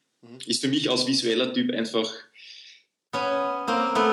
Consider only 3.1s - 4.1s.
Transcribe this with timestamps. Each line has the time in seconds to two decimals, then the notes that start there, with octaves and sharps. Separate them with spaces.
3.13 B3 C#4
3.68 A#3 C4
3.95 A3 B3